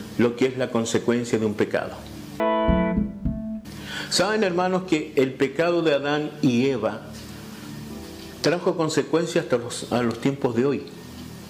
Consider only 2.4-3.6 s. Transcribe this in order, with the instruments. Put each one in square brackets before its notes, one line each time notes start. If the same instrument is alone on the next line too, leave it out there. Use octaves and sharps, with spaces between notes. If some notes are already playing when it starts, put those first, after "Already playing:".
Already playing: [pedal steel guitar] A3 E4 B4
[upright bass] F#3
G3
A3